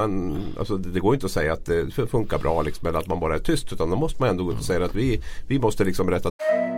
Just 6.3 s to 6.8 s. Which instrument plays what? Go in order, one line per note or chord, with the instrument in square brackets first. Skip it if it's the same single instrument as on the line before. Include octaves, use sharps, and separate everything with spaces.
[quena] D#5
[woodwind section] A#2 F#3 B3 [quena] E5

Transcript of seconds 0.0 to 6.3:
en, alltså det går inte att säga att det funkar bra liksom, eller att man bara är tyst. Utan då måste man ändå gå ut och säga att vi, vi måste liksom rätta